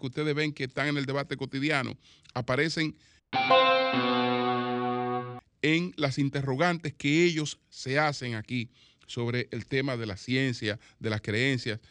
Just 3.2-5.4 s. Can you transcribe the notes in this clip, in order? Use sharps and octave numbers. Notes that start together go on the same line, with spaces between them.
C3 G5
C4 C5 F5 C6
B2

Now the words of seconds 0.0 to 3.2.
que ustedes ven que están en el debate cotidiano aparecen